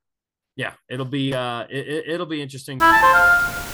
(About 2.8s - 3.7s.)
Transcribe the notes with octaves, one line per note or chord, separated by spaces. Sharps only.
E4
A5
C5
F5